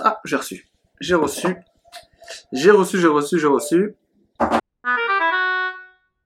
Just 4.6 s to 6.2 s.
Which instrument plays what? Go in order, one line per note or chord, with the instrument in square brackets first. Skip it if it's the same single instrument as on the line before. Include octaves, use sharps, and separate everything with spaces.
[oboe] B3
A#4
G4
E4
F#4